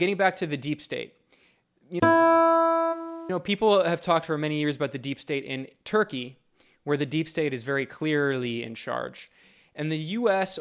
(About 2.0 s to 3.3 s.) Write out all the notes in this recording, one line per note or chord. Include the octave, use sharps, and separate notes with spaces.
E4